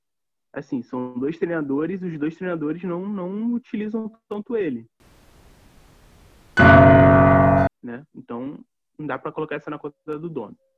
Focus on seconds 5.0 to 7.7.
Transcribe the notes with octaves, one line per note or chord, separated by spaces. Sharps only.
F#1 B1 F#6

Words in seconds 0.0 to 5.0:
assim, são dois treinadores, os dois treinadores não, não utilizam tanto ele,